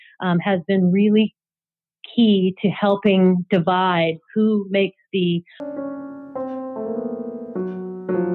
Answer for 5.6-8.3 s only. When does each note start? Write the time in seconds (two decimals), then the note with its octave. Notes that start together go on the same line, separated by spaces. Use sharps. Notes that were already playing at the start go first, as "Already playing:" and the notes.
Already playing: C#4 D4
5.76 C#4
6.35 C4
6.76 A3
6.86 A#3
6.95 B3
7.55 F#3
8.09 F#3
8.14 F3